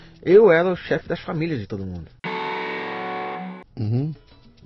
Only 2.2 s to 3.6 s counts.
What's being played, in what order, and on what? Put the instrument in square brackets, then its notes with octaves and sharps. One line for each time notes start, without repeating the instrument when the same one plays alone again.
[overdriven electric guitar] F#3 A4